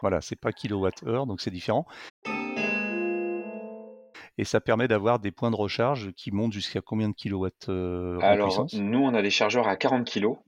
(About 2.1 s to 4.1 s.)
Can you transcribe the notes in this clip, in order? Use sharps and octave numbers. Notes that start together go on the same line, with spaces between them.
D3 A#3 C4 G4 A4 D#6
G#3 A#3 B4 C5
F4
A3